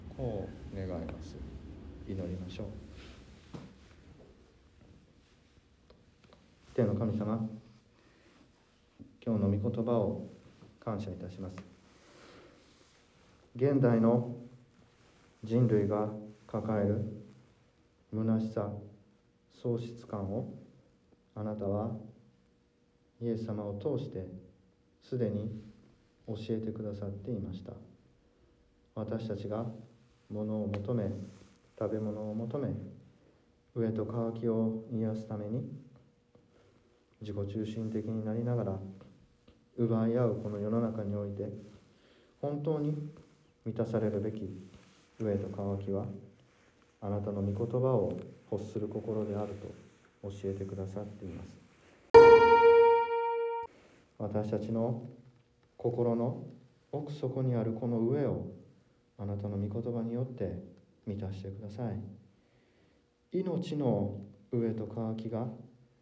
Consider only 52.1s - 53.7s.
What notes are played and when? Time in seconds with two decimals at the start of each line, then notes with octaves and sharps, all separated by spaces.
52.14 A#4